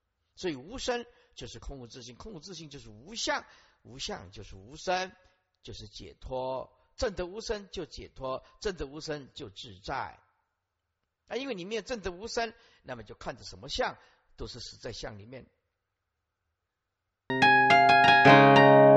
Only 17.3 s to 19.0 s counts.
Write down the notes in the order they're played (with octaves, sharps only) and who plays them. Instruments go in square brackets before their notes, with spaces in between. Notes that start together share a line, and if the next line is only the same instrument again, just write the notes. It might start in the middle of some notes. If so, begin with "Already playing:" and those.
Already playing: [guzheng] C3 A#5
G#5
F5
G#5
G#5 A#5
C#3 G#3 D#4
A#5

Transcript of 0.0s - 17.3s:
所以无生就是空无自性，空无自性就是无相，无相就是无生，就是解脱。正得无生就解脱，正得无生就自在。啊，因为你没有正得无生，那么就看着什么相都是死在相里面。